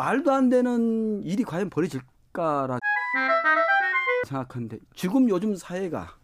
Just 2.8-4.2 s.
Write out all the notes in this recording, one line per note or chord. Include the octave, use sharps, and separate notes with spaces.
G#5
B5
C4
E5
D#4
E5
G5
F#4
C6
B4